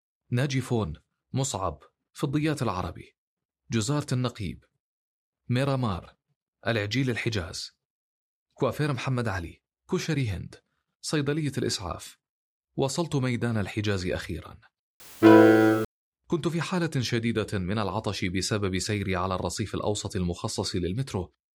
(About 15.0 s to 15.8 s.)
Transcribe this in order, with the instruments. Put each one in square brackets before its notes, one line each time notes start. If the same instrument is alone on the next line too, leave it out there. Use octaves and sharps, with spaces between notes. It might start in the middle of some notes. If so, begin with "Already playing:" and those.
[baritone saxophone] A2 [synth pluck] E4 F4 B4